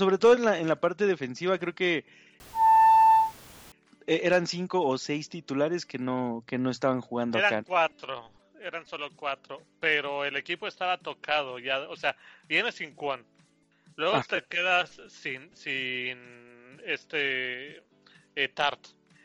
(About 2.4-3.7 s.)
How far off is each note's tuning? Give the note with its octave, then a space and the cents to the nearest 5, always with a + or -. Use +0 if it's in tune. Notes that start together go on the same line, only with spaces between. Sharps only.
A5 +15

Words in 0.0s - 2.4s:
Sobre todo en la, en la parte defensiva, creo que